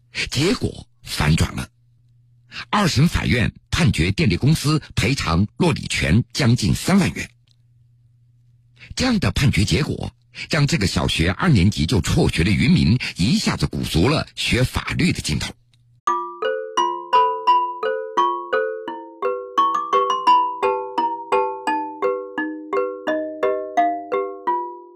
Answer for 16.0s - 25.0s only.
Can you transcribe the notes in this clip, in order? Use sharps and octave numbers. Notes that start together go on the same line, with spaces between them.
F4 D6
A4 C5
F4 C6
A4 C5 B5
F4 B5
A4 C5
F4 C#6
A4 C5
E4
G4 B4
E4 C#6
D6
G4 B4 C#6
C6
E4 B5
G4 B4 A5
E4 A#5
G4 B4 A5
D#4 A5
G4 B4
D#4
G4 B4
D#4 D#5
G4 B4 D#5
D#4 F5
G4 B4
F4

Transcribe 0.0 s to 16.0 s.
结果反转了。二审法院判决电力公司赔偿骆礼全将近三万元。这样的判决结果，让这个小学二年级就辍学的渔民一下子鼓足了学法律的劲头。